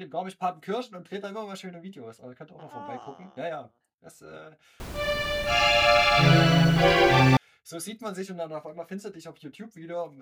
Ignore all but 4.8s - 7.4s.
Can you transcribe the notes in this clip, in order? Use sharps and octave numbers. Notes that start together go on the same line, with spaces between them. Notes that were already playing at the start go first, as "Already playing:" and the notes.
D5
D5 F5 G#5 D6 E6 F6
C#3 E3 E4 F#6
F4 G4 B4 C#5 G5 B5
C3 A5 D6